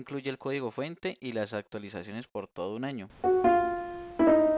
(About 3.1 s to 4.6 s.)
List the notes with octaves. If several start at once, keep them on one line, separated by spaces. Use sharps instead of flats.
F#4
F4
E4
D#4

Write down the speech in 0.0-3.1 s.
incluye el código fuente y las actualizaciones por todo un año.